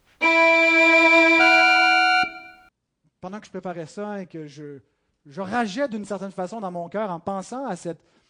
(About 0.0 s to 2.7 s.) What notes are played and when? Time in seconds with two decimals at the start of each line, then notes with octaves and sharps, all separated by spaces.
0.22 E4 D7
1.40 F#5 F6